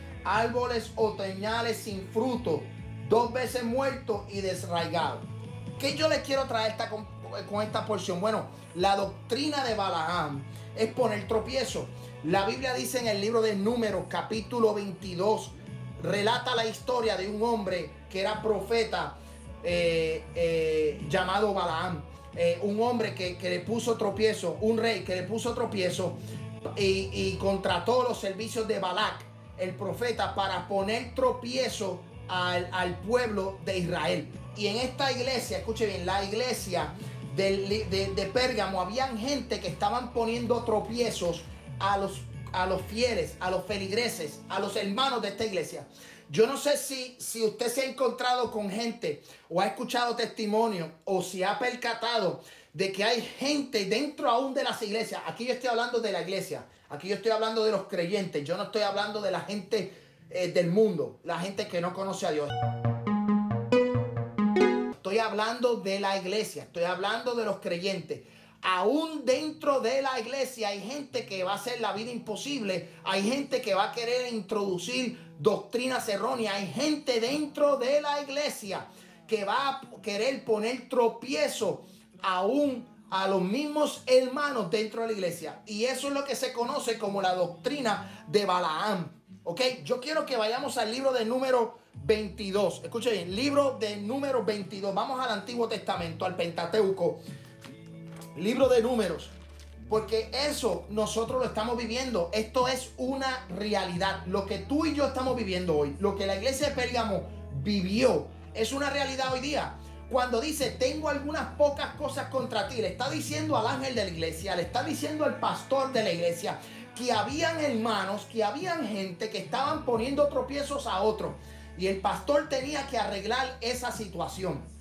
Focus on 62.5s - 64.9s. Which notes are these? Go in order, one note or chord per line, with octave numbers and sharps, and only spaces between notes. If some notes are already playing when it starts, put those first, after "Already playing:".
Already playing: A#2 F#5
A#2
A#2
G#3
G#3
A#2
B3 B4
A#2
A#2
G#3
F#4
B3 G#4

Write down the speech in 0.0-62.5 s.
árboles otoñales sin fruto, dos veces muertos y desraigados. ¿Qué yo les quiero traer esta, con, esta porción? Bueno, la doctrina de Balaam es poner tropiezo. La Biblia dice en el libro de Números, capítulo 22, relata la historia de un hombre que era profeta eh, eh, llamado Balaam. Eh, un hombre que, que, le puso tropiezo, un rey que le puso tropiezo y, contrató los servicios de Balac, el profeta, para poner tropiezo al, al, pueblo de Israel. Y en esta iglesia, escuche bien, la iglesia de, de, de Pérgamo, habían gente que estaban poniendo tropiezos a los a los fieles, a los feligreses, a los hermanos de esta iglesia. Yo no sé si, si usted se ha encontrado con gente o ha escuchado testimonio o si ha percatado de que hay gente dentro aún de las iglesias. Aquí yo estoy hablando de la iglesia, aquí yo estoy hablando de los creyentes, yo no estoy hablando de la gente eh, del mundo, la gente que no conoce a Dios.